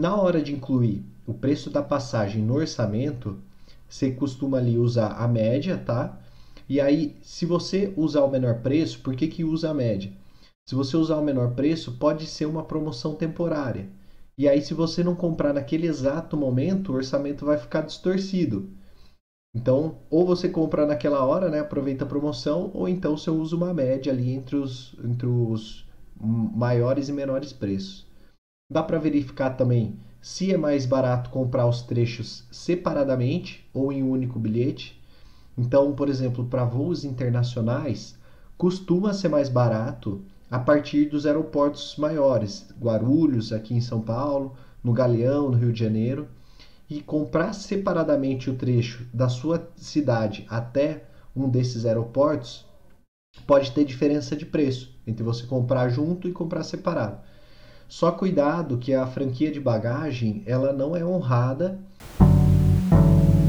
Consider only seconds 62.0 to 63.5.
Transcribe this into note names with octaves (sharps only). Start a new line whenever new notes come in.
G1 F#2 D3 F#3
G1 F#2 D3 E3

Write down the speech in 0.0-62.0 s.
Na hora de incluir o preço da passagem no orçamento, você costuma ali usar a média, tá? E aí, se você usar o menor preço, por que, que usa a média? Se você usar o menor preço, pode ser uma promoção temporária. E aí, se você não comprar naquele exato momento, o orçamento vai ficar distorcido. Então, ou você compra naquela hora, né, aproveita a promoção, ou então você usa uma média ali entre os, entre os maiores e menores preços. Dá para verificar também se é mais barato comprar os trechos separadamente ou em um único bilhete. Então, por exemplo, para voos internacionais, costuma ser mais barato a partir dos aeroportos maiores, Guarulhos, aqui em São Paulo, no Galeão, no Rio de Janeiro, e comprar separadamente o trecho da sua cidade até um desses aeroportos pode ter diferença de preço entre você comprar junto e comprar separado. Só cuidado que a franquia de bagagem ela não é honrada